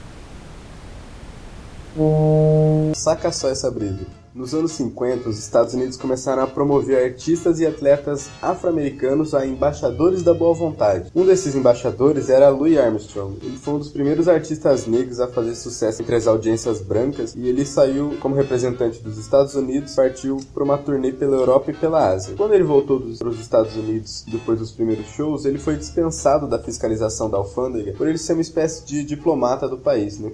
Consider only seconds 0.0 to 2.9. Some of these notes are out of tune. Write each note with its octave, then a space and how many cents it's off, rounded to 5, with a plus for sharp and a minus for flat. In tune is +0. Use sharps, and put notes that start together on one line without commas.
D#3 -15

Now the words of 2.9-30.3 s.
Saca só essa brisa. Nos anos 50, os Estados Unidos começaram a promover artistas e atletas afro-americanos a embaixadores da boa vontade. Um desses embaixadores era Louis Armstrong. Ele foi um dos primeiros artistas negros a fazer sucesso entre as audiências brancas e ele saiu como representante dos Estados Unidos, partiu para uma turnê pela Europa e pela Ásia. Quando ele voltou para os Estados Unidos depois dos primeiros shows, ele foi dispensado da fiscalização da alfândega por ele ser uma espécie de diplomata do país, né?